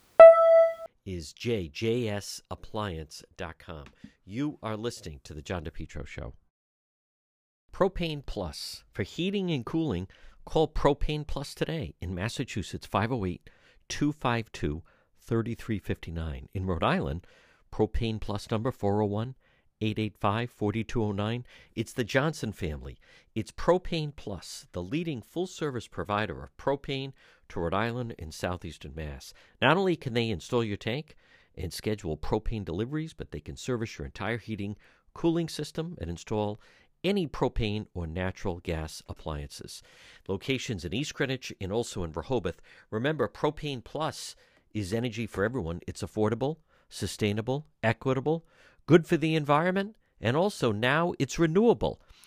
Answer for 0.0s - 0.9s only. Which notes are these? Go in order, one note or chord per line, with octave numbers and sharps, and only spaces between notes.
E5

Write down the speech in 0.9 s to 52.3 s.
is jjsappliance.com. You are listening to the John DePetro Show. Propane Plus. For heating and cooling, call Propane Plus today in Massachusetts, 508 252 3359. In Rhode Island, Propane Plus number 401 885 4209. It's the Johnson family. It's Propane Plus, the leading full service provider of propane to Rhode Island and southeastern Mass. Not only can they install your tank and schedule propane deliveries, but they can service your entire heating, cooling system and install any propane or natural gas appliances. Locations in East Greenwich and also in Rehoboth. Remember, Propane Plus is energy for everyone. It's affordable, sustainable, equitable good for the environment, and also now it's renewable.